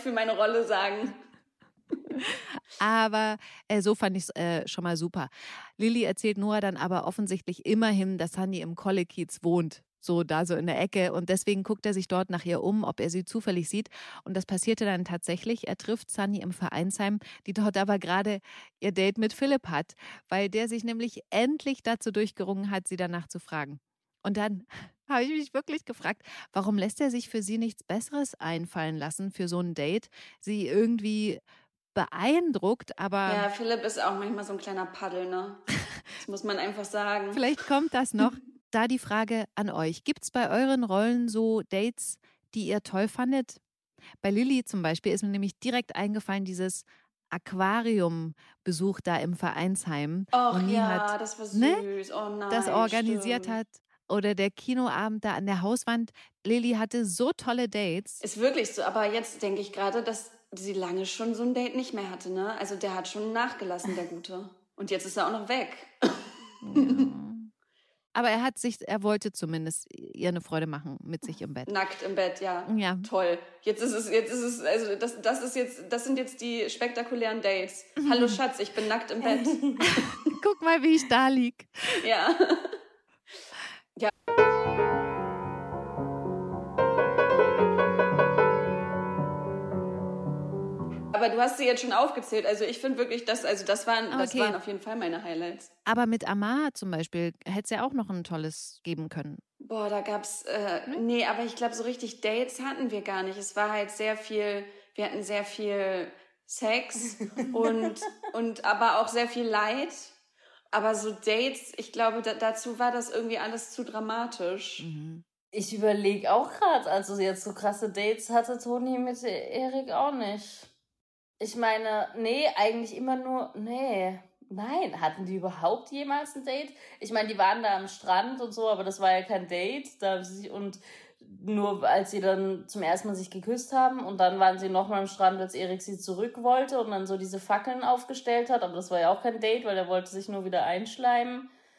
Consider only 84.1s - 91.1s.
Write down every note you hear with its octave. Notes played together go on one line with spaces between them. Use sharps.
A#4
C#2 A4 B4
C#2
G#4 A#4
C#3
F#3
C#2
C#2
C#3
F#3
C#2
C#2 A#4 C5
B4 C#5
C#3
B4 C#5
F#3 C5
A4 B4
F#2 G#4 A#4
B4 C#5
F#2
B4 C#5
D3
B4 C#5
G3 A4 B4
F#2
F#2
D3
G3
F#2
F#2
D3
G3
E2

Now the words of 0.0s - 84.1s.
für meine Rolle sagen. Aber äh, so fand ich es äh, schon mal super. Lilly erzählt Noah dann aber offensichtlich immerhin, dass Hanni im Kollekiez wohnt so da so in der Ecke und deswegen guckt er sich dort nach ihr um, ob er sie zufällig sieht und das passierte dann tatsächlich. Er trifft Sunny im Vereinsheim, die dort aber gerade ihr Date mit Philipp hat, weil der sich nämlich endlich dazu durchgerungen hat, sie danach zu fragen. Und dann habe ich mich wirklich gefragt, warum lässt er sich für sie nichts Besseres einfallen lassen für so ein Date? Sie irgendwie beeindruckt, aber. Ja, Philipp ist auch manchmal so ein kleiner Paddel, ne? Das muss man einfach sagen. Vielleicht kommt das noch. Da die Frage an euch. Gibt's bei euren Rollen so Dates, die ihr toll fandet? Bei Lilly zum Beispiel ist mir nämlich direkt eingefallen, dieses Aquarium-Besuch da im Vereinsheim. Ach ja, hat, das war ne, süß. Ne, oh nein, das organisiert stimmt. hat. Oder der Kinoabend da an der Hauswand. Lilly hatte so tolle Dates. Ist wirklich so, aber jetzt denke ich gerade, dass sie lange schon so ein Date nicht mehr hatte, ne? Also der hat schon nachgelassen, der Gute. Und jetzt ist er auch noch weg. Ja. Aber er hat sich, er wollte zumindest ihr eine Freude machen mit sich im Bett. Nackt im Bett, ja. Ja. Toll. Jetzt ist es, jetzt ist es, also das, das ist jetzt, das sind jetzt die spektakulären Dates. Hallo Schatz, ich bin nackt im Bett. Guck mal, wie ich da lieg. Ja. Ja,